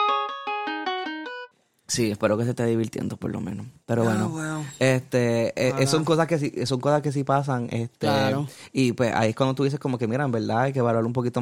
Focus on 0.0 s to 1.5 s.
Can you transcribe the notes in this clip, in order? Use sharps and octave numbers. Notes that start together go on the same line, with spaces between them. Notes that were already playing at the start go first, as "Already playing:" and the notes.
Already playing: G#4 D#6
C#5
C#5
G#4
D#4
F#4
D#4
B4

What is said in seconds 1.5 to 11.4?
Sí, espero que se esté divirtiendo por lo menos. Pero Ah, bueno, este, eh, Ojalá. son cosas que sí, son cosas que sí pasan, este, Claro. y pues ahí es cuando tú dices como que mira, en verdad hay que valorar un poquito